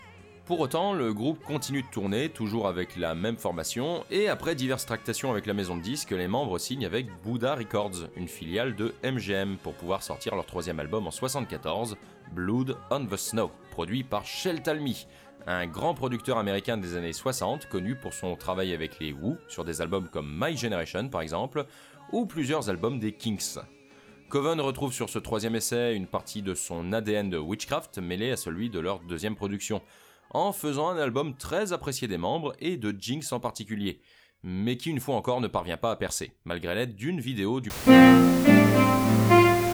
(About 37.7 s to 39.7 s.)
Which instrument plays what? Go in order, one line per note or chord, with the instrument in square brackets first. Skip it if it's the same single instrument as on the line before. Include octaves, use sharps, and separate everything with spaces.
[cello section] A#2 F3 C4
A2 G3 D4
C4
A2 G3
F4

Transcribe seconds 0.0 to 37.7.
Pour autant, le groupe continue de tourner, toujours avec la même formation, et après diverses tractations avec la maison de disques, les membres signent avec Buddha Records, une filiale de MGM, pour pouvoir sortir leur troisième album en 74, Blood on the Snow, produit par Shel Talmy, un grand producteur américain des années 60, connu pour son travail avec les Who, sur des albums comme My Generation par exemple, ou plusieurs albums des Kinks. Coven retrouve sur ce troisième essai une partie de son ADN de Witchcraft mêlé à celui de leur deuxième production, en faisant un album très apprécié des membres et de Jinx en particulier, mais qui une fois encore ne parvient pas à percer, malgré l'aide d'une vidéo du